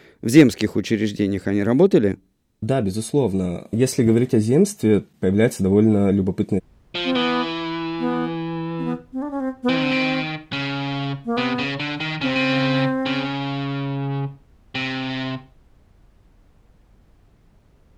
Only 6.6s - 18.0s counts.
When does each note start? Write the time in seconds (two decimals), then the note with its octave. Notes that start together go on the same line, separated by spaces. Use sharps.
6.95 F3
7.05 C4
7.15 E3 B3
8.00 B3
8.79 C4
8.85 B3
9.13 C4
9.22 D4
9.31 C#4
9.40 C4
9.63 B3
9.69 E3 C4
9.76 D#3
9.83 D3
9.91 D#3
10.53 C#3
11.25 A#3
11.37 C3 B3
11.59 C#3
11.80 D3
12.00 D#3
12.21 C#3 C4
12.29 C3
12.36 C#3
13.06 C#3
14.75 C3